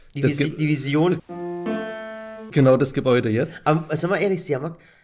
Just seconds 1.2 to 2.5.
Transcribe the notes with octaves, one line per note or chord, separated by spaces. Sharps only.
F3
A3